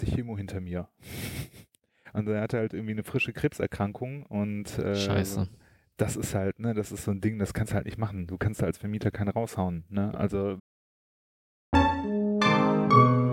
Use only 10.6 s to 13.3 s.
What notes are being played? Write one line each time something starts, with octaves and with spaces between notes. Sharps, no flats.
E2 C#4 A5
G#3
D#3 C4 C5 A5 C6 D6
B2 G#4 C#6